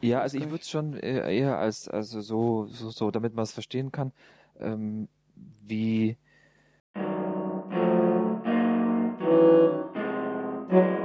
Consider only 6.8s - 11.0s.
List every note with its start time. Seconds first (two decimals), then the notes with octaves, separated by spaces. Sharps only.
6.96 G2 D#3 F#3
7.70 G2 D3 F3 F#3 A3
8.45 A#2 F#3 A#3 D#4
9.20 F#2 D#3 E3 F#3
9.95 C3 F3 G#3
10.70 G2 E3 F#3 G#3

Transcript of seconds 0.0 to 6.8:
Ja, also ich würde es schon eher eher als also so so, so damit man es verstehen kann, ähm, wie